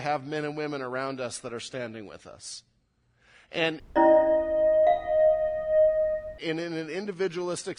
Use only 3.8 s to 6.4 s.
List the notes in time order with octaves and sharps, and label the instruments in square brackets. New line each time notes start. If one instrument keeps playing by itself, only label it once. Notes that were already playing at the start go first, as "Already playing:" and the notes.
[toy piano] C#4 E4 D5 [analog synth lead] D#5
[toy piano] F5